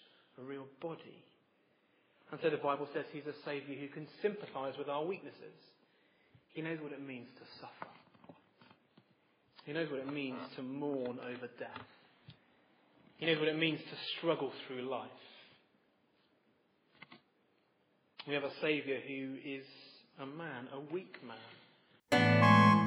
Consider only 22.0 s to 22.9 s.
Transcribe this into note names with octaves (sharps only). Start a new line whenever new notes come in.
A2 E3 B3 D4
G#3 G#5 C6 C#6